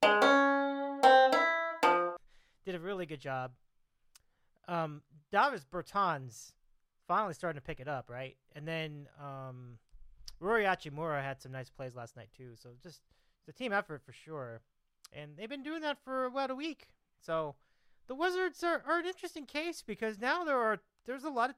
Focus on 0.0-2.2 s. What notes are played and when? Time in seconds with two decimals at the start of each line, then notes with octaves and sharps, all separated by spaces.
0.03 G#3
0.22 C#4
1.03 C4
1.32 E4
1.83 F3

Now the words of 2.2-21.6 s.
did a really good job. Um, Davis Bertans finally starting to pick it up, right? And then um, Rui Hachimura had some nice plays last night too. So just it's a team effort for sure, and they've been doing that for about a week. So the Wizards are, are an interesting case because now there are there's a lot of